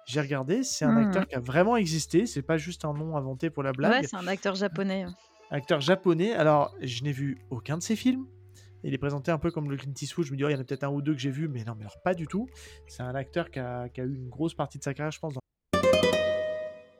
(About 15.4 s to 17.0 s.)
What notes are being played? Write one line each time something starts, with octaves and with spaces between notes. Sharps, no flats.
D5
C5
D#5
B4
D#5